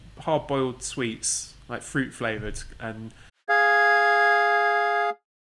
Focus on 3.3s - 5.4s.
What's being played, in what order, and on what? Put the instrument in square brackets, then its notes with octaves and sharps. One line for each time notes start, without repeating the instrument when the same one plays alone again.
[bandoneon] G#4 F5 [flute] G#6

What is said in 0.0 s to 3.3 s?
hard-boiled sweets, like fruit flavored, and